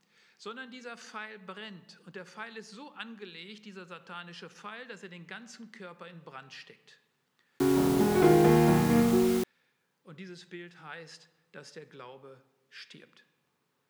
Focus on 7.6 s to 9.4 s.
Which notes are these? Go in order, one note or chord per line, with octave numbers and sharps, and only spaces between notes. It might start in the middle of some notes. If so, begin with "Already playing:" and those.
Already playing: C#3 F#4
E1
G#3
F#4
D#3 F4
D#2
B1
A#3
F#3